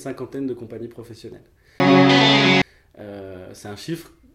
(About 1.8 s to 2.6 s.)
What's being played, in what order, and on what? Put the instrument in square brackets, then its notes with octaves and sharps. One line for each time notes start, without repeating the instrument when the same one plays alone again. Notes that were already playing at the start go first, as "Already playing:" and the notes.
Already playing: [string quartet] C#3 [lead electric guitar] F#3
[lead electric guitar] B3
A3
G#3
F#3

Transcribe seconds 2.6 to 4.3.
Euh, c'est un chiffre,